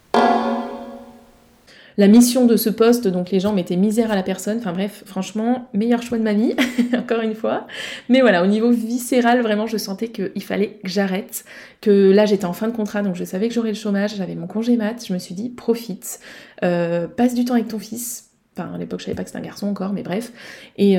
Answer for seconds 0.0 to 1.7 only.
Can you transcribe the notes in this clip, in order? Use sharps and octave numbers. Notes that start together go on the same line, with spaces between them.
A#3 B3 C#4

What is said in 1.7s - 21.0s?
la mission de ce poste, donc les gens mettaient misère à la personne. Enfin bref, franchement, meilleur choix de ma vie, encore une fois. Mais voilà, au niveau viscéral, vraiment, je sentais qu'il fallait que j'arrête, que là j'étais en fin de contrat, donc je savais que j'aurais le chômage, j'avais mon congé mat, je me suis dit, profite, euh, passe du temps avec ton fils. Enfin, à l'époque, je savais pas que c'était un garçon encore, mais bref. Et...